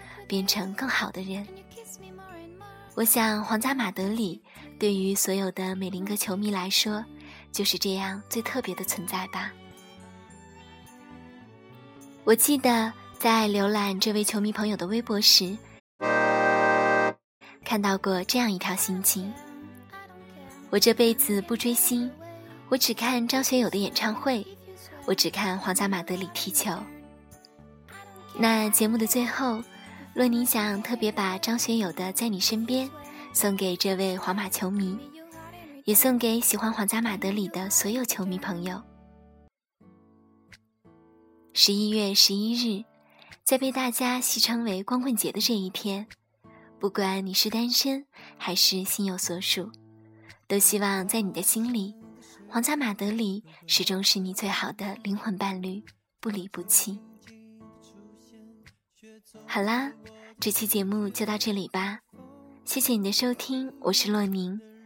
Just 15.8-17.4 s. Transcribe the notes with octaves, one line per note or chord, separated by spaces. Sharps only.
A#2 G3 D#4 G4 C5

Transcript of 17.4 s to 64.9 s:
看到过这样一条心情：我这辈子不追星，我只看张学友的演唱会，我只看皇家马德里踢球。那节目的最后，若你想特别把张学友的《在你身边》送给这位皇马球迷，也送给喜欢皇家马德里的所有球迷朋友。十一月十一日，在被大家戏称为“光棍节”的这一天，不管你是单身还是心有所属，都希望在你的心里，皇家马德里始终是你最好的灵魂伴侣，不离不弃。好啦，这期节目就到这里吧，谢谢你的收听，我是洛宁，